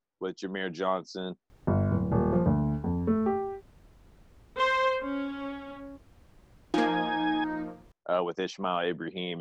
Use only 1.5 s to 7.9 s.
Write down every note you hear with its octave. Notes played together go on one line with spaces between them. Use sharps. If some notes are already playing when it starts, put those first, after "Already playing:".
G1
D1
D#1
F3
D2
F2
A3
G4
C5
C#4
F3 A#3 D#4 G#5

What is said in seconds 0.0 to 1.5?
with Jamier Johnson,